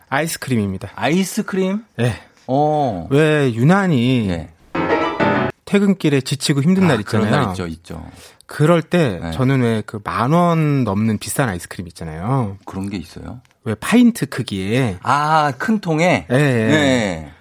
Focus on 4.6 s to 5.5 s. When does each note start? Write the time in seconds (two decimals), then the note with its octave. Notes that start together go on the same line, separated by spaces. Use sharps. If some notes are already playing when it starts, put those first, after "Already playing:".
4.75 F2 D#3 F3
4.89 C#4 D#4 E4 G#4 A#4
5.01 E5 B5 D6
5.20 G#2 C3 D#3 E3 D4 E4
5.34 C2 F#2 C3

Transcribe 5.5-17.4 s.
퇴근길에 지치고 힘든 날 아, 그런 있잖아요. 날 있죠, 있죠. 그럴 때 네. 저는 왜그만원 넘는 비싼 아이스크림 있잖아요. 그런 게 있어요? 왜 파인트 크기에 아, 큰 통에? 예, 예. 네.